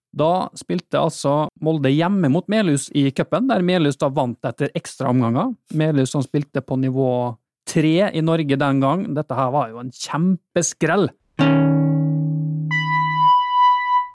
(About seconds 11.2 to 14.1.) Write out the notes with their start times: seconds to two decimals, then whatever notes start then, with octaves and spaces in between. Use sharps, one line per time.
11.39 D#3 C#4
12.71 B5